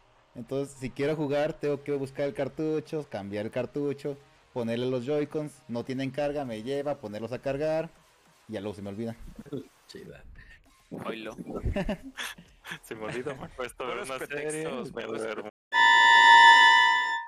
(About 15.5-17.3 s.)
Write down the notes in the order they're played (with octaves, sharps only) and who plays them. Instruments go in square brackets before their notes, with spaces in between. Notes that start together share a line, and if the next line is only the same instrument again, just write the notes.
[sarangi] A#5 [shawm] B5 [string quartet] A6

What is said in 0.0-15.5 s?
Entonces, si quiero jugar, tengo que buscar el cartucho, cambiar el cartucho, ponerle los Joy-Cons. No tienen carga, me lleva, ponerlos a cargar. Y ya luego se me olvida. Chida. Oílo. Se me olvida, me acuesto a ver pretextos, me puros duermo.